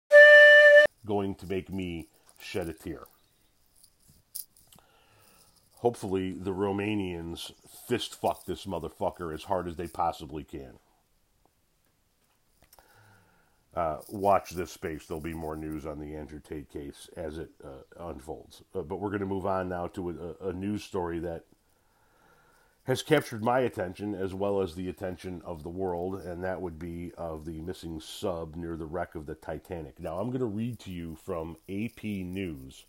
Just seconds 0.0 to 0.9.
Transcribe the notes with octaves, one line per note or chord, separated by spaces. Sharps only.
D5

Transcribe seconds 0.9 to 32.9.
going to make me shed a tear. Hopefully, the Romanians fist fuck this motherfucker as hard as they possibly can. Uh, watch this space. There'll be more news on the Andrew Tate case as it uh, unfolds. Uh, but we're going to move on now to a, a news story that has captured my attention as well as the attention of the world, and that would be of the missing sub near the wreck of the Titanic. Now, I'm going to read to you from AP News